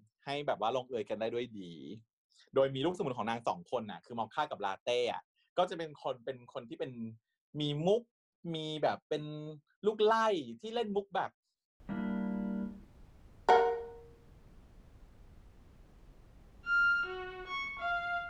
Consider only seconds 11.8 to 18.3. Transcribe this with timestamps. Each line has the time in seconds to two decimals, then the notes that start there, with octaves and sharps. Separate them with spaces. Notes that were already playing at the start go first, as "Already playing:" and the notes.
11.89 G3 A#3 D4 E4
13.49 A#4 F#5
16.66 F6
17.06 F#4
17.48 C#6
17.79 F5